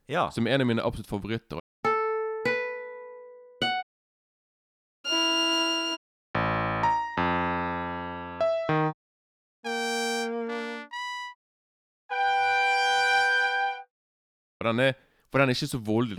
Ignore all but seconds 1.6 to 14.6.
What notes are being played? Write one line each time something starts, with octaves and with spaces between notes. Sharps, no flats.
A4
B4
F#5
E4 F6
A1
A#5
F2
E5
D#3
A#3 G5
D4
B5
B4 F#5 G5